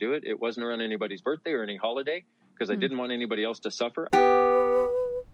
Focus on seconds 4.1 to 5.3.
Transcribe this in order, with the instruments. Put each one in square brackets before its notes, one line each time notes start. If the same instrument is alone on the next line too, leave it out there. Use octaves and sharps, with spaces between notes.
[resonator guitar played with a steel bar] B3 G4 [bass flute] B4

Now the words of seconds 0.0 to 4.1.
do it. It wasn't around anybody's birthday or any holiday because mm-hmm. I hmm. didn't want anybody else to suffer.